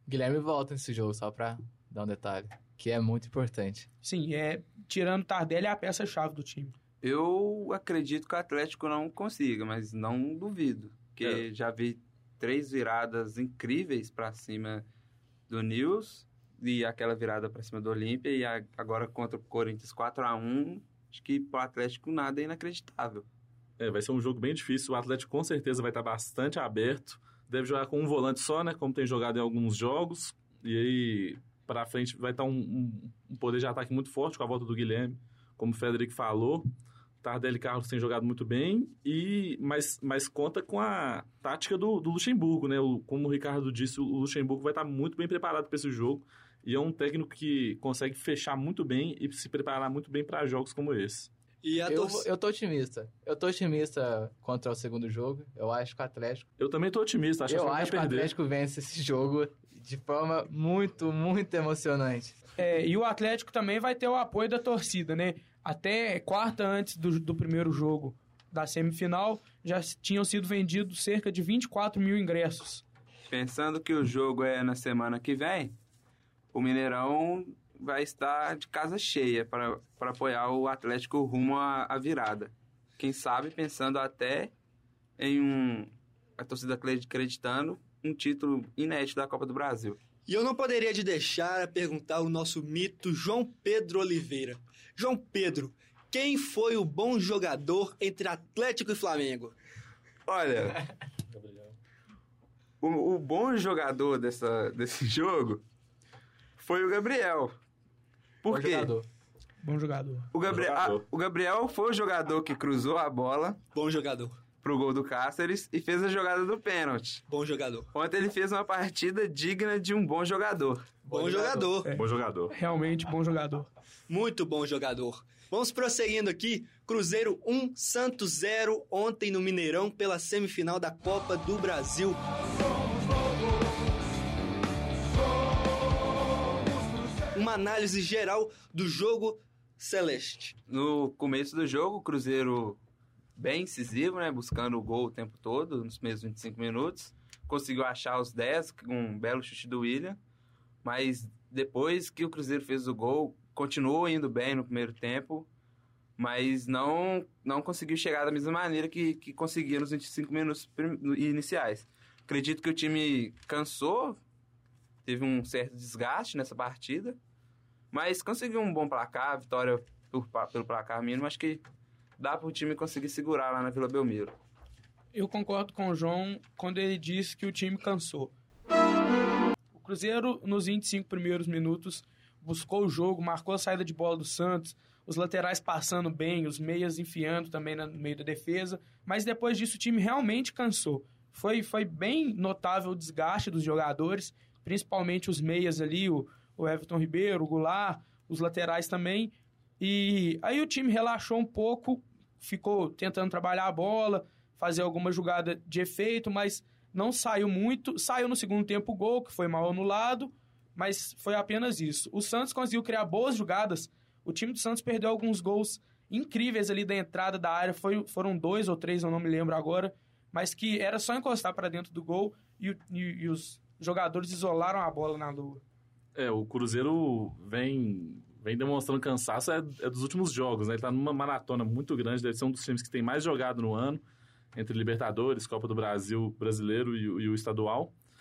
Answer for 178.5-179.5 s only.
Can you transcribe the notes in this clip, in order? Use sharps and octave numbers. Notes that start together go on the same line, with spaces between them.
G3 A#3 D4 E4 F4 E5
B3 B4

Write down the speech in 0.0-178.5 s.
Guilherme volta nesse jogo, só pra dar um detalhe. Que é muito importante. Sim, é, tirando o Tardelli é a peça-chave do time. Eu acredito que o Atlético não consiga, mas não duvido. Porque É. já vi três viradas incríveis pra cima do News e aquela virada pra cima do Olímpia e agora contra o Corinthians 4 a 1 Acho que pro Atlético nada é inacreditável. É, vai ser um jogo bem difícil. O Atlético com certeza vai estar bastante aberto. Deve jogar com um volante só, né? Como tem jogado em alguns jogos. E aí, para frente, vai estar um, um- um poder de ataque muito forte com a volta do Guilherme, como o Frederico falou. Tardelli e Carlos têm jogado muito bem, e mas, mas conta com a tática do, do Luxemburgo, né? O- como o Ricardo disse, o Luxemburgo vai estar muito bem preparado para esse jogo. E é um técnico que consegue fechar muito bem e se preparar muito bem para jogos como esse. E a Eu, eu tô otimista. Eu tô otimista contra o segundo jogo. Eu acho que o Atlético. Eu também tô otimista, acho que eu o Flamengo acho que o. Atlético vence esse jogo de forma muito, muito emocionante. É, e o Atlético também vai ter o apoio da torcida, né? Até quarta antes do, do primeiro jogo, da semifinal, já tinham sido vendidos cerca de 24 mil ingressos. Pensando que o jogo é na semana que vem, o Mineirão vai estar de casa cheia para apoiar o Atlético rumo à, à virada. Quem sabe pensando até em um. a torcida acreditando um título inédito da Copa do Brasil. E eu não poderia de deixar a perguntar o nosso mito João Pedro Oliveira. João Pedro, quem foi o bom jogador entre Atlético e Flamengo? Olha, o, o bom jogador dessa, desse jogo foi o Gabriel. Por Bom quê? jogador. Bom jogador. O, Gabriel, Bom jogador. a- o Gabriel foi o jogador que cruzou a bola Bom jogador. Pro gol do Cáceres e fez a jogada do pênalti. Bom jogador. Ontem ele fez uma partida digna de um bom jogador. Bom, jogador. É. Bom jogador. Realmente bom jogador. Muito bom jogador. Vamos prosseguindo aqui. Cruzeiro 1, Santos 0, ontem no Mineirão pela semifinal da Copa do Brasil. Uma análise geral do jogo celeste. No começo do jogo, o Cruzeiro bem incisivo, né? Buscando o gol o tempo todo, nos primeiros 25 minutos. Conseguiu achar os 10 com um belo chute do William. Mas depois que o Cruzeiro fez o gol, continuou indo bem no primeiro tempo. Mas não, não conseguiu chegar da mesma maneira que, que conseguia nos 25 minutos iniciais. Acredito que o time cansou, teve um certo desgaste nessa partida. Mas conseguiu um bom placar, vitória por pelo placar mínimo. Acho que dá para o time conseguir segurar lá na Vila Belmiro. Eu concordo com o João quando ele disse que o time cansou.